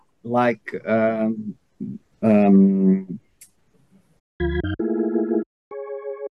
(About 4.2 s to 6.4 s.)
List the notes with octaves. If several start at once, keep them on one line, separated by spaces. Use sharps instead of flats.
D2 F3 F4 B5 G#6
F#2 D#4 F5 G6
A3 A#3 E4 F4 G#4
G#4 C#5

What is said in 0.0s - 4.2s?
like um, um,